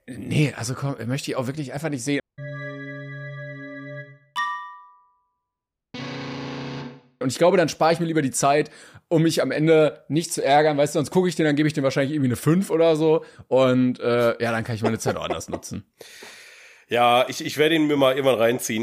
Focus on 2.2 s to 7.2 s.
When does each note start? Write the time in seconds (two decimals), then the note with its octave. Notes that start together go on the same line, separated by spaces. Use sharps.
2.38 C#3 D5 G#6 B6
4.36 B5 D6 A#6
5.95 C#3 B3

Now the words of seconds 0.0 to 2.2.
nee, also komm, möchte ich auch wirklich einfach nicht sehen.